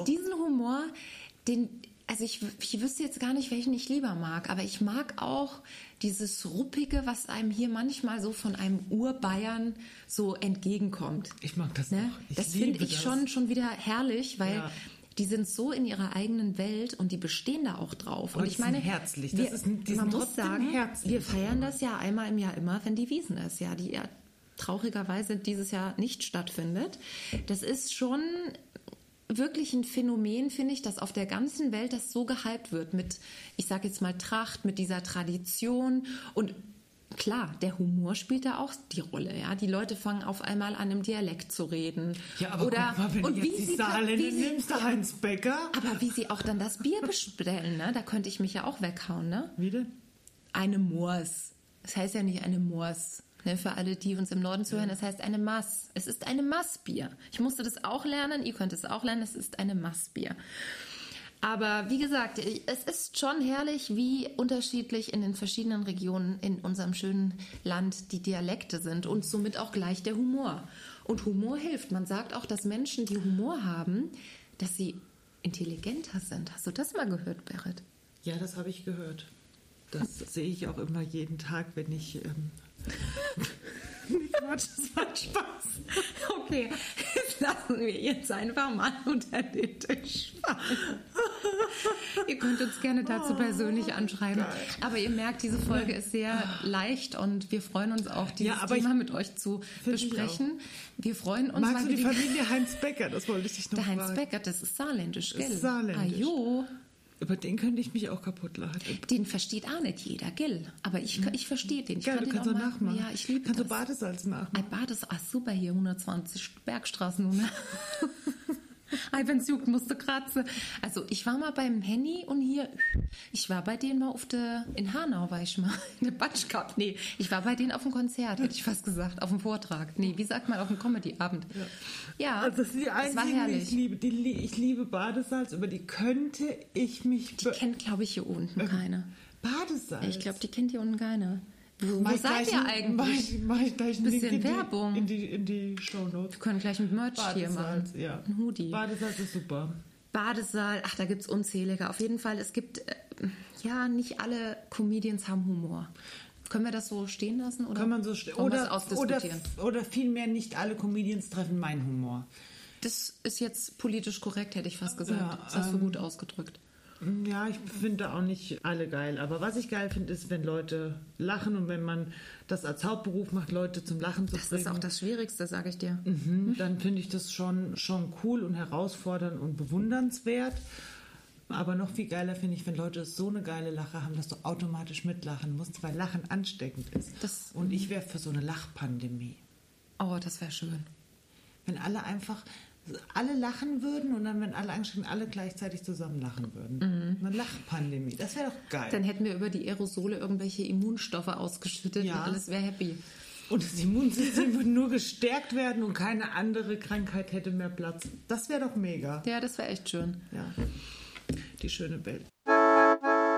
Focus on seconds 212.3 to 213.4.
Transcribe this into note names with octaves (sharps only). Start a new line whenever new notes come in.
C#4 E4 A4 G#5
G#5
C#4 E4 A4 G#5